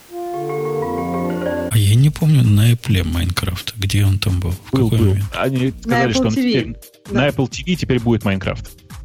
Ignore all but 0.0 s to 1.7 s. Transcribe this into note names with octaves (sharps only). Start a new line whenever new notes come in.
F4
D3 G4
G4
A#3
G4
F2
F4
F3 G4
G4
D4
C5
F2 C5 D5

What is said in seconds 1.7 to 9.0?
А я не помню на Apple Майнкрафт. Где он там был? В Был, какой был. момент? Они сказали, что он TV. теперь- Да. на Apple TV теперь будет Майнкрафт.